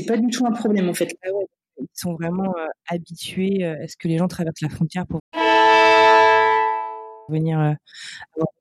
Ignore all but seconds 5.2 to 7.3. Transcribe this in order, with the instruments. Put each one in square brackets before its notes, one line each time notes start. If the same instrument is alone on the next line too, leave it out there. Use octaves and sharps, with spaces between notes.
[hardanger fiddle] E4 A4